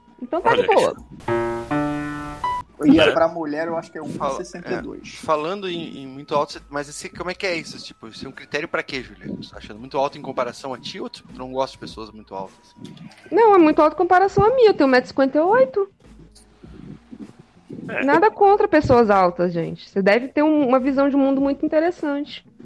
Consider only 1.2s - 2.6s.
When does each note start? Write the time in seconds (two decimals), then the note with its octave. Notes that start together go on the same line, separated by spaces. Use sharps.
1.28 A#2
1.71 D3
2.44 B5